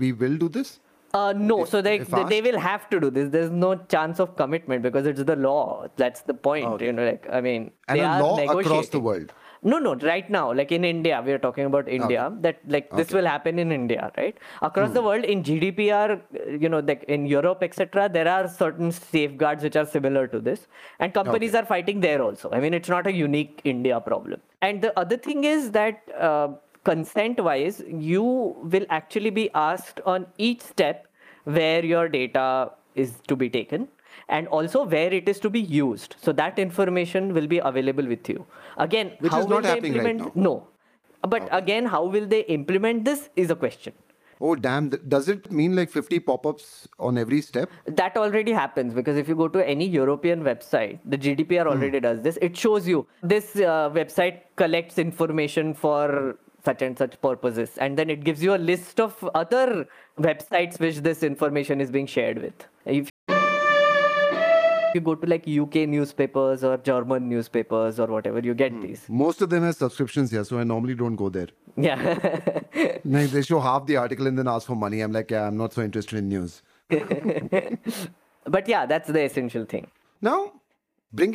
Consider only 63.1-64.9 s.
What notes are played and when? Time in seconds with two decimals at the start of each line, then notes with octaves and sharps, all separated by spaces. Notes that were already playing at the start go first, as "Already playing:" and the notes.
63.29 D5
64.32 E5